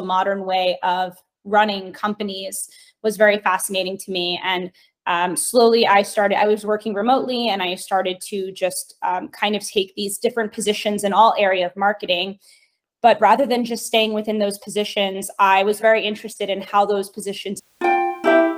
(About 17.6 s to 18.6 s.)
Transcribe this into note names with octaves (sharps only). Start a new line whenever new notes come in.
F4 G5
E4 G4 E5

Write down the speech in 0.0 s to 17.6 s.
a modern way of running companies was very fascinating to me. And um, slowly I started, I was working remotely and I started to just um, kind of take these different positions in all area of marketing. But rather than just staying within those positions, I was very interested in how those positions